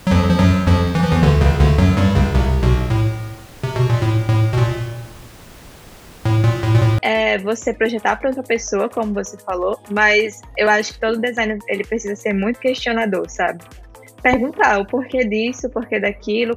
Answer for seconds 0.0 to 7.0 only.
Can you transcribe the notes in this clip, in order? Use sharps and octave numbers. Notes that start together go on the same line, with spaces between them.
F#3
F2 F3
F3
F#2 F#3
F2 F3
E3
F3
E2 E3
D2 D3
C#2 C#3
D2 D3
F#2 F#3
G2 G3
C#2 C#3
C2 C3
B1 B2
A2
C3
B2
A#2
A2
A2
B2
A#2
A2
A#2
A2
A#2
A2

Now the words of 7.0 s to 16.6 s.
é você projetar para outra pessoa, como você falou, mas eu acho que todo design ele precisa ser muito questionador, sabe? Perguntar o porquê disso, o porquê daquilo,